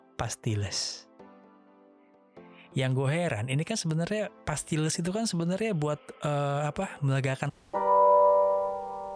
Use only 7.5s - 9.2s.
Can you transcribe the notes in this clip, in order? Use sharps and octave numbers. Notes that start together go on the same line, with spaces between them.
G3 A#4 B4 D5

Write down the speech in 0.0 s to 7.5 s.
pastiles. Yang gue heran, ini kan sebenarnya pastiles itu kan sebenarnya buat uh, apa? melegakan